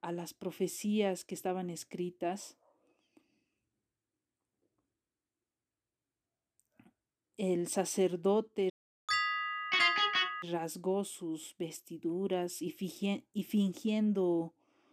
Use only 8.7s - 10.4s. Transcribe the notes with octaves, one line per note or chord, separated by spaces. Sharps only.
D#6 G#6 B6 F7
F#4
F4 D#6 G#6 B6 F7
G#4
F#4